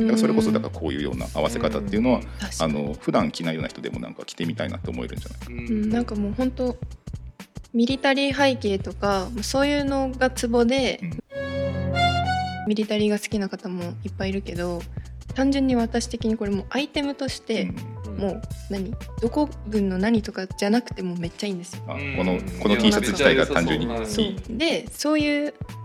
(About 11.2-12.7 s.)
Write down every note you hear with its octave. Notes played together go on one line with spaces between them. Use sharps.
F2 C3 F#3 C#5
F5
F#5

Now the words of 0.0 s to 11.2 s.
だからそれこそだからこういうような合わせ方っていうのはうん。あの普段着ないような人でもなんか着てみたいなって思えるんじゃないうん。うん。なんかもう本当ミリタリー背景とかそういうのがツボでうん。